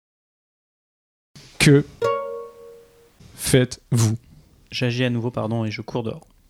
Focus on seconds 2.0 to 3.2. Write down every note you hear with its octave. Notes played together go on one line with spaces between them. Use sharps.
A#4 C#5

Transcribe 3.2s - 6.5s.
faites-vous? J'agis à nouveau, pardon, et je cours dehors.